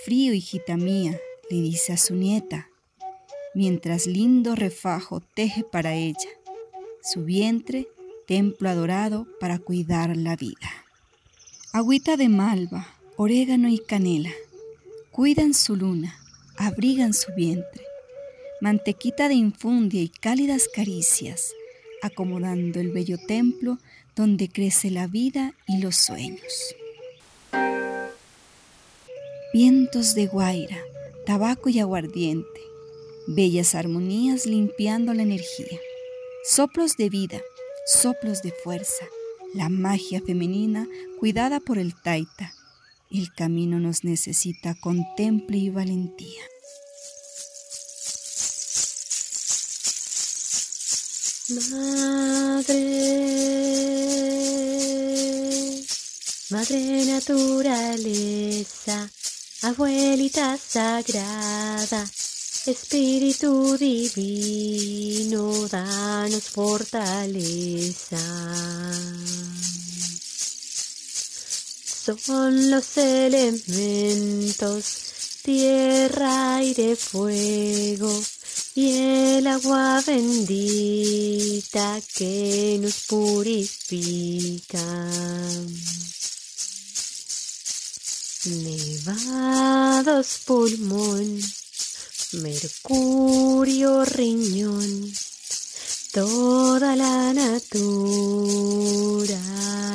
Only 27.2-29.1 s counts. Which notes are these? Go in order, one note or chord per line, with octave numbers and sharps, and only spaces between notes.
G3 C4 G4 A#4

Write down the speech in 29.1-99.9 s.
Vientos de guaira, tabaco y aguardiente, bellas armonías limpiando la energía, soplos de vida, soplos de fuerza, la magia femenina cuidada por el taita, el camino nos necesita con temple y valentía. Madre, Madre naturaleza, abuelita sagrada, Espíritu divino, danos fortaleza son los elementos, tierra, aire, fuego y el agua bendita que nos purifica. Nevados pulmón, mercurio riñón, toda la naturaleza